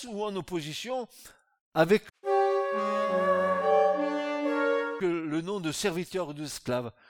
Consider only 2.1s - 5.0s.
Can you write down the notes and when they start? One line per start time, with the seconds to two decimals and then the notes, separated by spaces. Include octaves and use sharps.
2.25 G4 C#5
2.73 G#3
3.09 F#2 F#3
3.60 A4 D5 G5
3.96 D4
4.45 A#4 C#5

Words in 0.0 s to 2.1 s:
ou en opposition avec